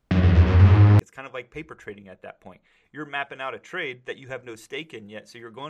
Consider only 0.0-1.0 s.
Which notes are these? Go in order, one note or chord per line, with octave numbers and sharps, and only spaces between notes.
F#2
E2
F#2
F#2
G#2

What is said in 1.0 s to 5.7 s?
It's kind of like paper trading at that point. You're mapping out a trade that you have no stake in yet, so you're going